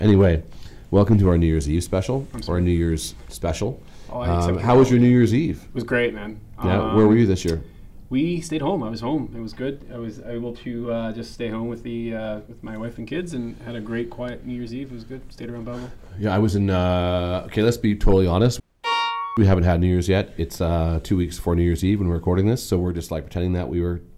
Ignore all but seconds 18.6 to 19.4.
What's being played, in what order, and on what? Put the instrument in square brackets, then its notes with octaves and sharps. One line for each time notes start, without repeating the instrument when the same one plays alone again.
[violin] A#4 [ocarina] C#6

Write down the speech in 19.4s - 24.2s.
We haven't had New Year's yet. It's uh, two weeks before New Year's Eve when we're recording this, so we're just like pretending that we were